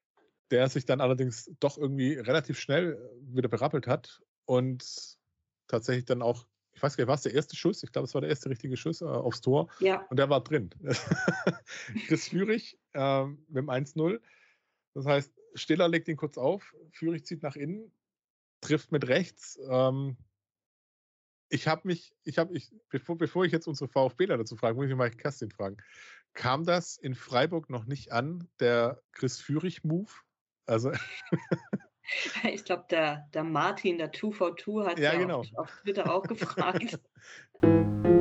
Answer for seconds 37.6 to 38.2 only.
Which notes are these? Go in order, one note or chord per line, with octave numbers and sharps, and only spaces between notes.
G#2 E3
E3 F3 G#3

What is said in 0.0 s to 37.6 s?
der sich dann allerdings doch irgendwie relativ schnell wieder berappelt hat und tatsächlich dann auch ich weiß gar nicht, war es der erste Schuss? Ich glaube, es war der erste richtige Schuss äh, aufs Tor. Ja. Und der war drin. Chris Führig äh, mit dem 1-0. Das heißt, Stiller legt ihn kurz auf, Führig zieht nach innen, trifft mit rechts. Ähm, ich habe mich, ich habe, ich, bevor, bevor ich jetzt unsere VfBler dazu frage, muss ich mal Kerstin fragen. Kam das in Freiburg noch nicht an, der Chris Führig-Move? Also. ich glaube, der, der Martin, der 242, hat ja, ja genau. auf, auf Twitter auch gefragt.